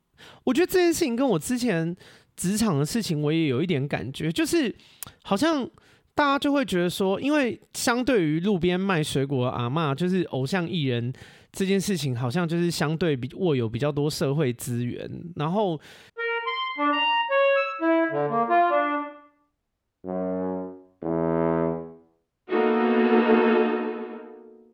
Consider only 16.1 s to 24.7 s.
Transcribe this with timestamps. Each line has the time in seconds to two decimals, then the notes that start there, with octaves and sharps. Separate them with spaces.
16.18 A#4
16.47 C6
16.78 D4
16.92 A#5
17.30 C#5
17.56 E6
17.81 E4
18.11 D3
18.30 A#3
18.49 F4
18.70 D4
20.05 F#2
21.02 E2
22.49 A#3 B3 D#4 F#4 A4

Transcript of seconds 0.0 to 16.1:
我觉得这件事情跟我之前职场的事情，我也有一点感觉，就是好像大家就会觉得说，因为相对于路边卖水果的阿嬷，就是偶像艺人这件事情，好像就是相对比握有比较多社会资源，然后